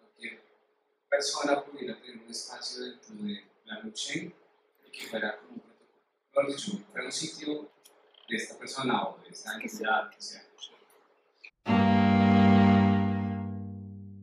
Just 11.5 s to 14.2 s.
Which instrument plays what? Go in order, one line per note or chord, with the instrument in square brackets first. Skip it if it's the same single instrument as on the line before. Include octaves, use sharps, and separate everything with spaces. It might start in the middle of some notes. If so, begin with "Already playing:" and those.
[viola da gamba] G2 A#3